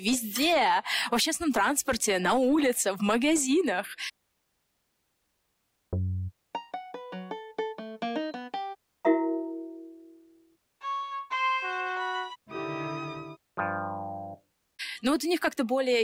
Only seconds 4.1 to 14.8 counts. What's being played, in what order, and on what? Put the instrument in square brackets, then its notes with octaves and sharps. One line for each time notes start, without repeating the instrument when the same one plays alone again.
[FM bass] F#2
[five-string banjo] A#5
F#5
B4
F#3
A4
A4
A3
A#3
D#4
B3
G4
[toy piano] E4 F#4 A#4 E5 A#5
[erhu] C#5
[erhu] C5 [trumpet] C6
[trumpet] F#4
[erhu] B5
[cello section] D3 D#3 G4 [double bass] E4 [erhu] D#6
[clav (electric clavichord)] G2 F3